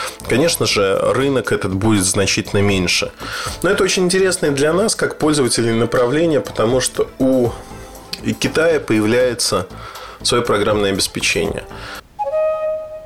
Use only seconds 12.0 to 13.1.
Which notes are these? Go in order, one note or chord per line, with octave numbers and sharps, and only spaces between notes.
G#5
C#5
D#5